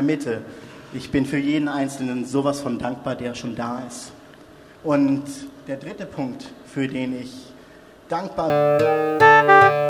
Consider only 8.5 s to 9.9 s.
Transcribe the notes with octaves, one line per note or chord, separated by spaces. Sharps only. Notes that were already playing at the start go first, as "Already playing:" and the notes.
Already playing: D3
D#3
D3 A4
G4
D3